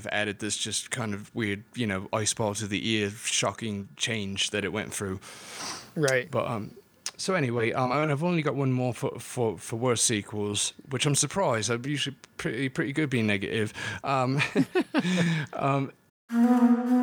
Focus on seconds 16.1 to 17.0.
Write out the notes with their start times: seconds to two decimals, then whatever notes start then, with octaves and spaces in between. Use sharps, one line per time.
16.31 A#3
16.44 B3
16.57 A#3
16.87 B3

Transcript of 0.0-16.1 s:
of added this just kind of weird, you know, ice ball to the ear, shocking change that it went through. Right. But um, so anyway, um, I've only got one more for, for, for worst sequels, which I'm surprised. I'm usually pretty pretty good being negative. Um, um,